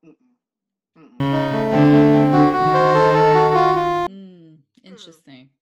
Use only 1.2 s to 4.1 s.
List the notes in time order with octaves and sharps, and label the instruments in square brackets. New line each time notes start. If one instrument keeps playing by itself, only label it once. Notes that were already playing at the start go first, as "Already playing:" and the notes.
Already playing: [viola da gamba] C#3
[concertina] D#4
A3
[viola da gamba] D3 [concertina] C4
[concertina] A3
C4
[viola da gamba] D3 [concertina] F#4
[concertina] F#4
[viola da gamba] D#3
[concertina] C5
A4
A4
F#4
F4
F4